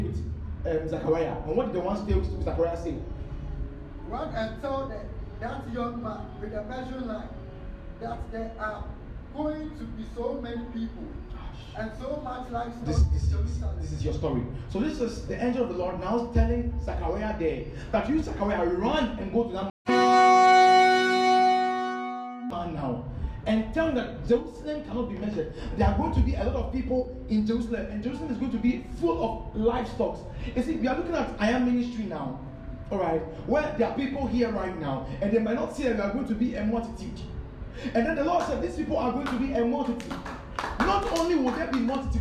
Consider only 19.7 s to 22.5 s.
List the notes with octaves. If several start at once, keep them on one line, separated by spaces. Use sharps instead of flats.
B3 F#4 F#5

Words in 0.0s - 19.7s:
with um, Zachariah. And what did the one stay with Zachariah say? Run and tell the, that young man with the measuring line that there are going to be so many people and so much livestock This, this, this, is your story. So this is the angel of the Lord now telling Zachariah there that you Zachariah run and go to that